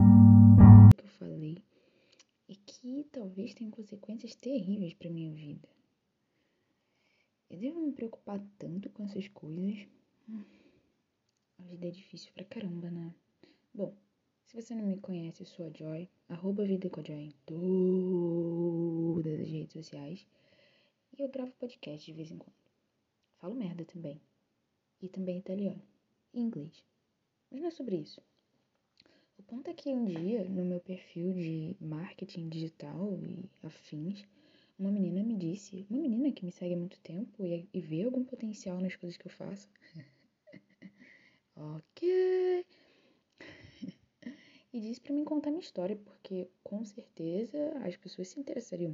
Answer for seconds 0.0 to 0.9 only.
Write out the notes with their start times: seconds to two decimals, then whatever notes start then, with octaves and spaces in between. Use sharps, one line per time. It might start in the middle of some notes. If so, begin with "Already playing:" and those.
Already playing: G#2 G3 A#3
0.58 G#2 G3 A#3